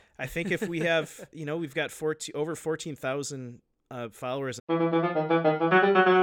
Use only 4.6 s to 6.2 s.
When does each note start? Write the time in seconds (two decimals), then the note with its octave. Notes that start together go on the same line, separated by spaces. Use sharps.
4.69 E3
4.80 E3
4.92 E3
5.03 F3
5.15 D#3
5.30 E3
5.44 D#3
5.60 E3
5.72 F#3
5.83 G3
5.95 F#3
6.06 F#3